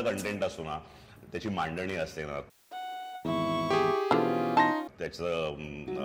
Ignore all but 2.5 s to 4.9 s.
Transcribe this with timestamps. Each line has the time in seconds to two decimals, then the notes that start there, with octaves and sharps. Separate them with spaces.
2.72 F#5
3.25 G#1 E2 E4 C#6
3.70 G4 G#4
4.11 B2 D3 E3 F3 B3 C#4 F4
4.57 D#4 A5 C6 A#6